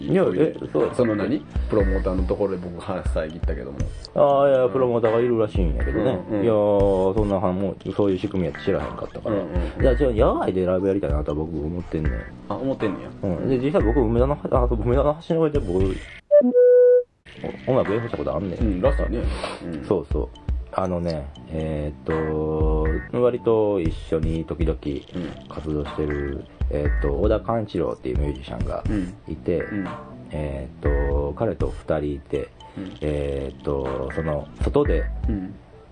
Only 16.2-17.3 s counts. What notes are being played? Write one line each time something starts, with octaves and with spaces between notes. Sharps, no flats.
D5
B3
B4